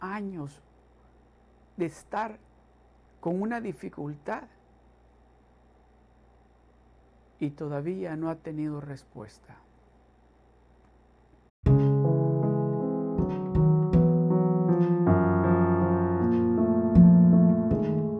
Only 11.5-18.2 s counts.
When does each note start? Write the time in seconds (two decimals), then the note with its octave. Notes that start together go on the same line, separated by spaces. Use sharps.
11.66 C#3 G#3
12.04 E3
12.43 G#3
12.80 C4
13.18 D3 F#3
13.55 D#3 F#3
13.93 E3 B3
14.30 F#3
14.68 F3
15.06 F#2
15.44 F3
15.81 F3
16.20 A#2
16.57 A3
16.95 A#2 F3
17.33 A3
17.70 D#3 G#3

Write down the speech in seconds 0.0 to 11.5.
años de estar con una dificultad y todavía no ha tenido respuesta.